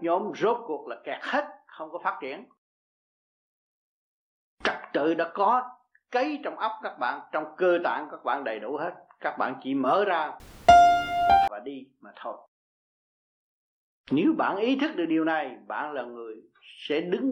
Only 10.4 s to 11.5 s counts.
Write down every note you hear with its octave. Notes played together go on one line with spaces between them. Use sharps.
F5
G5